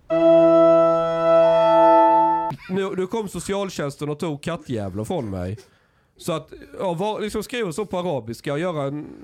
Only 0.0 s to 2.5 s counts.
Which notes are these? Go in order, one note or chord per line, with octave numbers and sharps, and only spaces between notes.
E3 E5
A5